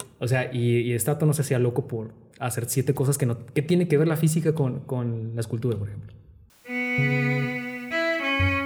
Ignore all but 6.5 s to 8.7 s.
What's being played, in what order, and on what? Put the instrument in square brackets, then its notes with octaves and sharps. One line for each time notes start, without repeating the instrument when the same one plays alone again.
[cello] B3
[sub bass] C#3
[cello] E4
C#4
[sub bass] F#2